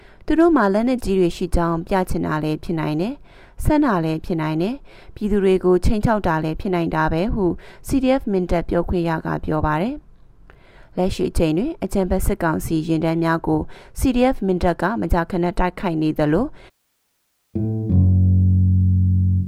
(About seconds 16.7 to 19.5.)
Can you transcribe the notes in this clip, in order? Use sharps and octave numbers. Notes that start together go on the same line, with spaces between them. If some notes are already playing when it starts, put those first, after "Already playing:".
A2
F#1 F#2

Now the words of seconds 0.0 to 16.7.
သူတို့မှလက်နက်ကြီးတွေရှိကြောင်းပြချင်တာလည်းဖြစ်နိုင်တယ်ဆန်းတာလည်းဖြစ်နိုင်တယ်ပြည်သူတွေကိုချိန်ချောက်တာလည်းဖြစ်နိုင်တာပဲဟု CDF မင်တက်ပြောခွင့်ရကပြောပါတယ် လက်ရှိအချိန်တွင်အကြံဖက်စစ်ကောင်စီရင်တန်းများကို CDF မင်တက်ကမကြာခဏတိုက်ခိုက်နေသလို